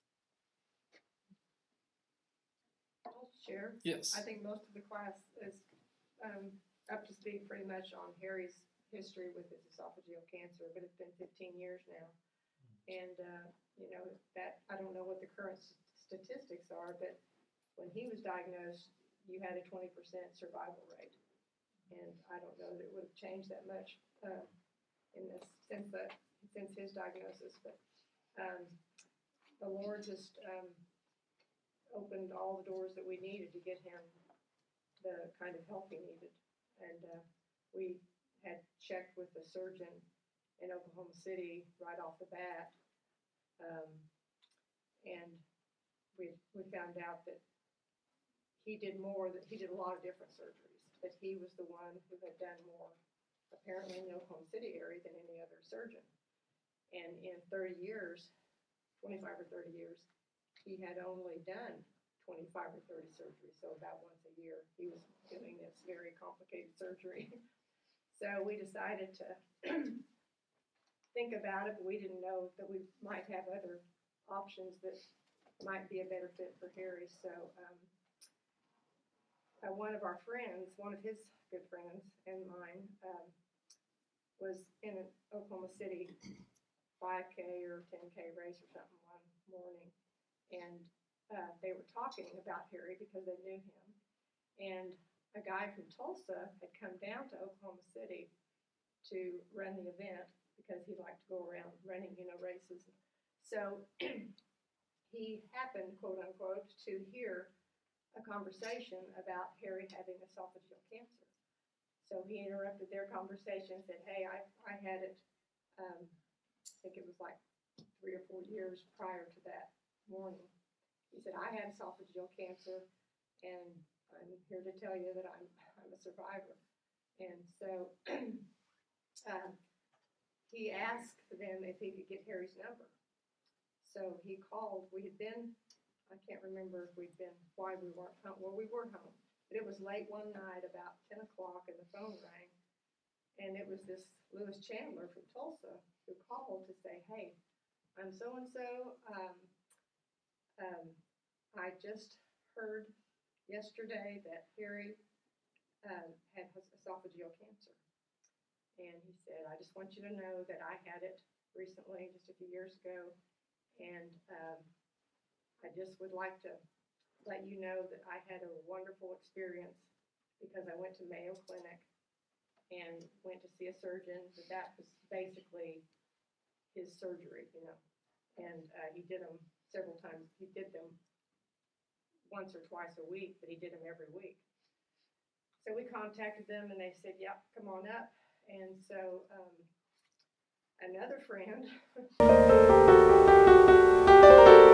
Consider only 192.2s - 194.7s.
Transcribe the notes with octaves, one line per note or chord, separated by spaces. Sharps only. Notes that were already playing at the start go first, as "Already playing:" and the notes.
Already playing: D#2 D#3 A3 A#4 D5
C5 D#5
A4 C5
G4 A#4
F#4 A4
G4
G4
F#4
F#4
G4
D5
C5
A#4
F#4 A4